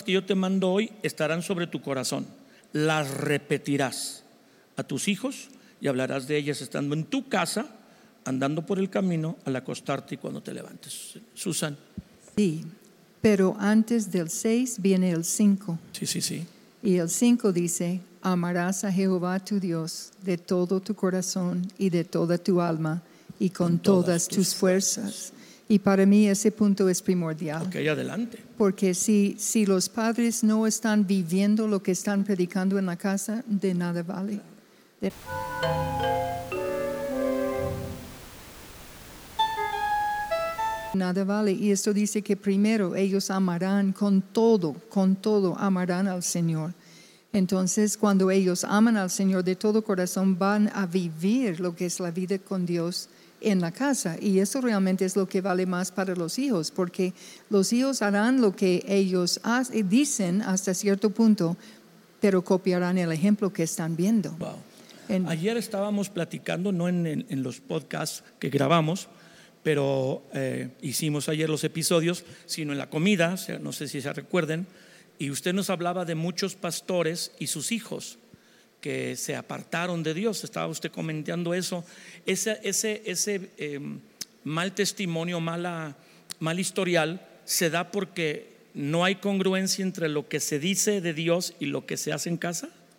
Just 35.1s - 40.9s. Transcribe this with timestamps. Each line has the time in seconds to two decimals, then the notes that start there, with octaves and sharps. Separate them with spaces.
35.26 F#2 D3 C5 A5 B5 F#6
35.62 A#1 F2 D#3 C5 E5 G#5
36.00 A#4 C5 F5
36.52 E2 D4 F#4 A4 C#5
37.10 C4 G4 C5 E5
37.56 E2 G2 C3
39.39 A5
39.57 G#4
39.73 G#5
40.31 E5
40.58 A5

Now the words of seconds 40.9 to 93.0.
nada vale. Y esto dice que primero ellos amarán con todo, con todo, amarán al Señor. Entonces, cuando ellos aman al Señor de todo corazón, van a vivir lo que es la vida con Dios en la casa. Y eso realmente es lo que vale más para los hijos, porque los hijos harán lo que ellos dicen hasta cierto punto, pero copiarán el ejemplo que están viendo. Wow. En- Ayer estábamos platicando, no en, en- en los podcasts que grabamos, pero eh, hicimos ayer los episodios, sino en la comida, no sé si se recuerden, y usted nos hablaba de muchos pastores y sus hijos que se apartaron de Dios. Estaba usted comentando eso. Ese, ese, ese eh, mal testimonio, mala, mal historial, se da porque no hay congruencia entre lo que se dice de Dios y lo que se hace en casa.